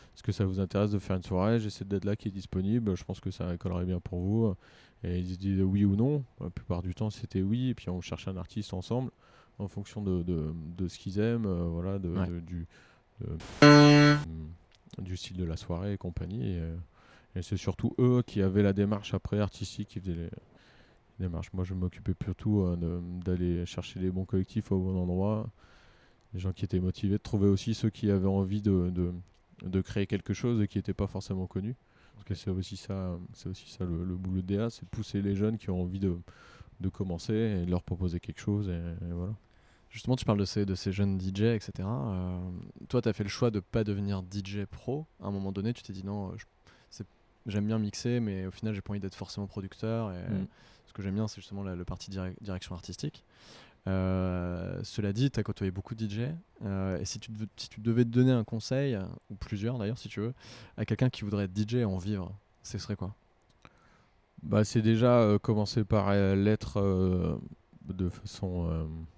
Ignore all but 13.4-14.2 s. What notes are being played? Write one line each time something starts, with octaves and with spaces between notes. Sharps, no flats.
D3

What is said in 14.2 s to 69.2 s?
du style de la soirée et compagnie. Et, et c'est surtout eux qui avaient la démarche après artistique qui faisaient les, démarche. Moi, je m'occupais plutôt euh, d'aller chercher les bons collectifs au bon endroit, les gens qui étaient motivés, de trouver aussi ceux qui avaient envie de, de, de créer quelque chose et qui n'étaient pas forcément connus. Parce que c'est aussi ça, c'est aussi ça le, boulot de DA, c'est de pousser les jeunes qui ont envie de, de commencer et de leur proposer quelque chose. Et, voilà. Justement, tu parles de ces, de ces jeunes DJ, etc. Euh, toi, tu as fait le choix de ne pas devenir DJ pro. À un moment donné, tu t'es dit non, je j'aime bien mixer, mais au final, j'ai pas envie d'être forcément producteur. Et Mm. Ce que j'aime bien, c'est justement la- le parti direc- direction artistique. Euh, cela dit, tu as côtoyé beaucoup de DJ. euh, et si tu, si tu devais te donner un conseil, ou plusieurs d'ailleurs, si tu veux, à quelqu'un qui voudrait être DJ et en vivre, ce serait quoi? Bah, c'est déjà euh, commencer par l'être de façon